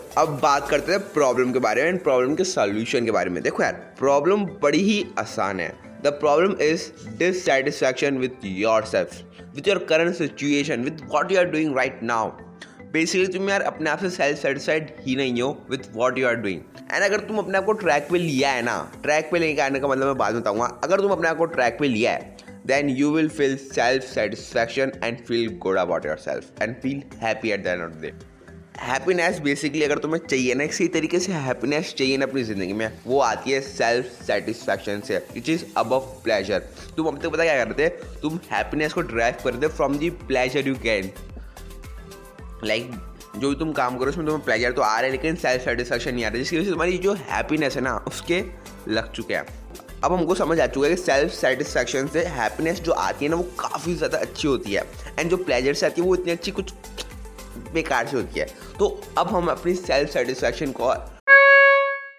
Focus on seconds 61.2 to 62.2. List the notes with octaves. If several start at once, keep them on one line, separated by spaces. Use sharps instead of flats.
C#5